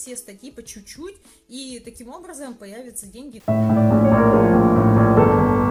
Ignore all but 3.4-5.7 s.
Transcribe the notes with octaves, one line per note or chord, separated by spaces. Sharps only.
A2 E5
A2
D5
A#1
C#5
A#1
A#4
F3 C#5
A#1
A2
A#1
G1 A4
G1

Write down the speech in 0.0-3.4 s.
все статьи по чуть-чуть, и таким образом появятся деньги